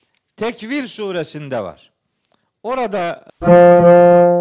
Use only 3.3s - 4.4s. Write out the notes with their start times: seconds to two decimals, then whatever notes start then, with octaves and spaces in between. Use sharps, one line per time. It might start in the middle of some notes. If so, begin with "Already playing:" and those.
3.43 F3
3.82 F3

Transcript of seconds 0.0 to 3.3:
Tekvir suresinde var. Orada